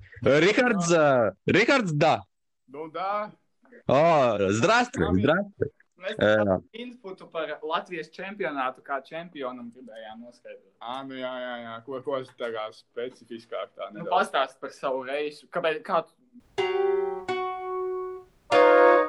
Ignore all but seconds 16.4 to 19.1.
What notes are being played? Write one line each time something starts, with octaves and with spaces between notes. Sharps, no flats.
F#3 G4 A#5
F#4
D#4 F4 B4 C#5 A#5